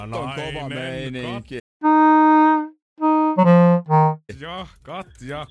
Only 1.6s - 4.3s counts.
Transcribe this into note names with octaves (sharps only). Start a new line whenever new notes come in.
D#4
D#4
F#3
F3
D#3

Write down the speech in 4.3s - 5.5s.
Katja, Katja,